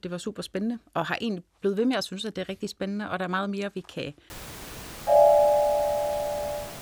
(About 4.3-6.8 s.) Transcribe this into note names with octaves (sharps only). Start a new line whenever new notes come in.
C#5 D5 E5 F5 G#5